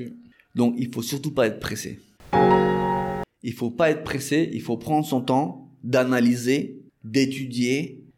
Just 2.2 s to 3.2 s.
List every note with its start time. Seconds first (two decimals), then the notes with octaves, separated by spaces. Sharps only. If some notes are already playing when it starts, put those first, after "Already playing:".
2.33 D#2 C#3 F#3 A#3 G#5
2.51 A#5